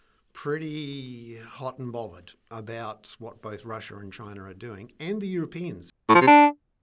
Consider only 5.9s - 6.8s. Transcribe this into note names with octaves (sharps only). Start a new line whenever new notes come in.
A2
F3
C3
D4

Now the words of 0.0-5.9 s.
pretty hot and bothered about what both Russia and China are doing, and the Europeans,